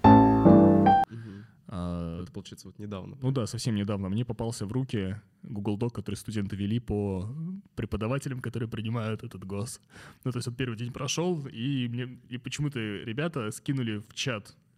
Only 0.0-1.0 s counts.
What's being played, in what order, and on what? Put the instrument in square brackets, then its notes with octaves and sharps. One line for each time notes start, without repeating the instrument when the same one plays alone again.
[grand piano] A1 A5
G2 E3 A3 D4
G5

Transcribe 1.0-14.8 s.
Угу. А, Это, получается, вот недавно. Ну да, совсем недавно. Мне попался в руки Google Doc, который студенты вели по преподавателям, которые принимают этот ГОС. Ну, то есть вот первый день прошел, и мне и почему-то ребята скинули в чат